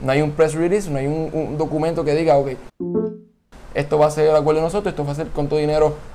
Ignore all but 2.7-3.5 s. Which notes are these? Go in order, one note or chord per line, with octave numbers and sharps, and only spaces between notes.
F3
A3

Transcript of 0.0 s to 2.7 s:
No hay un press release, no hay un, documento que diga, ok,